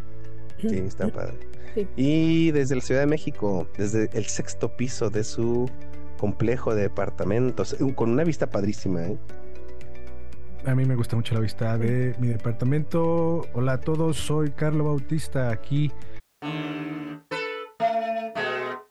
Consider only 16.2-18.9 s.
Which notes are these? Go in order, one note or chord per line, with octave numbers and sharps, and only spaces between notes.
D#2 D3
A4 B4
A3
B2 G#3 A3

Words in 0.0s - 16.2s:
Sí, está padre. Sí. Y desde la Ciudad de México, desde el sexto piso de su complejo de departamentos, con una vista padrísima, ¿eh? A mí me gusta mucho la vista de mi departamento. Hola a todos, soy Carlo Bautista aquí